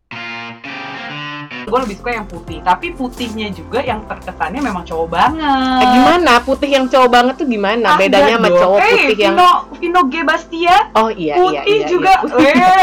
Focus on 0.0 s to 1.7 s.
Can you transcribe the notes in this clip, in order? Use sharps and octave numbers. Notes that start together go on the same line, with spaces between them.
A#2 F4
C#3 G4
A#3 C4
D3
B2